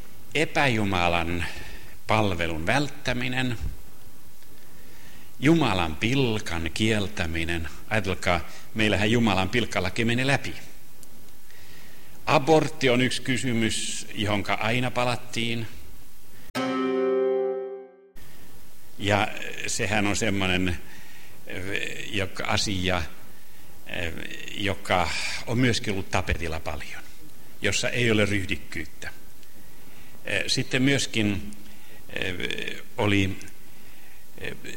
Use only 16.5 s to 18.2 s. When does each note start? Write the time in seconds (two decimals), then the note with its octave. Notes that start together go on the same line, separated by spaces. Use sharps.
16.55 F#3 C4 G4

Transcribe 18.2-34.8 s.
Ja sehän on semmoinen joka asia, joka on myöskin ollut tapetilla paljon, jossa ei ole ryhdikkyyttä. Sitten myöskin oli